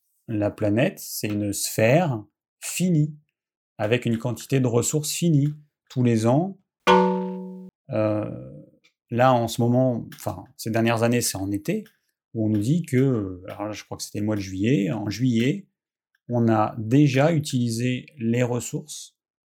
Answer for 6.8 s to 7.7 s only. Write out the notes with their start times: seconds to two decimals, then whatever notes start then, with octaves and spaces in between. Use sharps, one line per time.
6.87 F#3 F#4 B4 A5 A#5 C6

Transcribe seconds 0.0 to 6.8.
La planète, c'est une sphère finie, avec une quantité de ressources finie. Tous les ans,